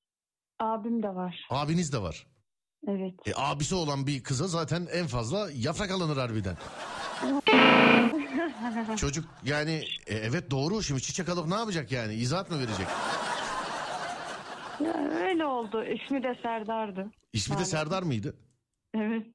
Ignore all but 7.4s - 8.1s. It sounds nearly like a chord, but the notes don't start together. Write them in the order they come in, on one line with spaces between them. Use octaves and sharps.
A4 C4 A#3